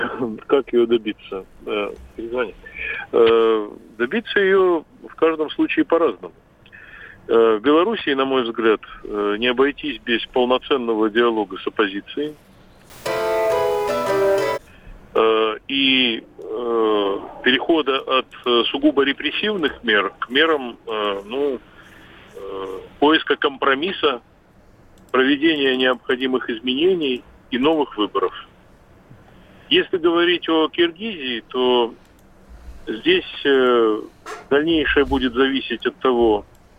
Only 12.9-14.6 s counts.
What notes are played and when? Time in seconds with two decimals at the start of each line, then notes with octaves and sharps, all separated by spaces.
13.05 F3 A3 E4
13.50 G#4 B4
13.87 B3 D5 E5
14.06 G3 D#4 D5
14.38 C#4 E4 A4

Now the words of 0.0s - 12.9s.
Ну а как ее добиться? Э, перезвони. Э, Добиться ее в каждом случае по-разному. Э, В Белоруссии, на мой взгляд, э, не обойтись без полноценного диалога с оппозицией